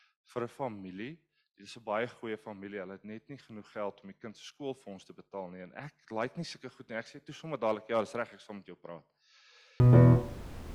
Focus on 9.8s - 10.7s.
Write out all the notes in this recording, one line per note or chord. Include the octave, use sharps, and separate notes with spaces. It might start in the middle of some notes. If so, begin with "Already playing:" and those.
Already playing: B2
E2